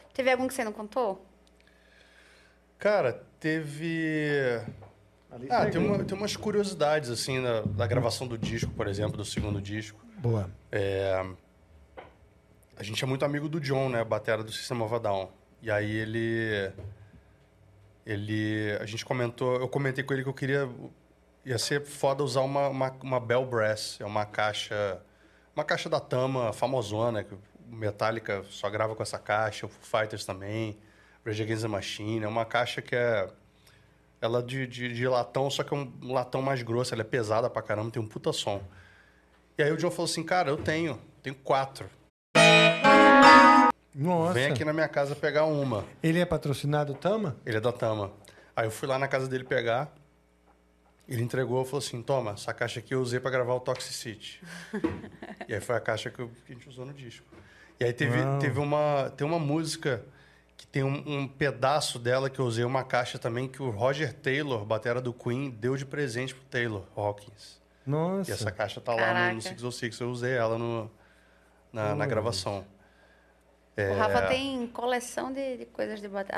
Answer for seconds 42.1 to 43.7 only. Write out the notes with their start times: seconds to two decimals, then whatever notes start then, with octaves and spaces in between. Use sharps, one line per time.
42.35 E3 A3 D#5
42.84 G#3 C4 C#4 D#4
43.22 B3 G#5 A#5 D#6